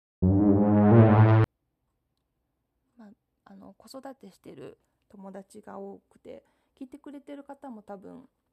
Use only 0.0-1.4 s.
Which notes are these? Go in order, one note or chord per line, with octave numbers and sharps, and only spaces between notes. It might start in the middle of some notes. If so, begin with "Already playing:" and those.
F#2
G2
G#2
G2
G#2
A#2
A2
G#2
A2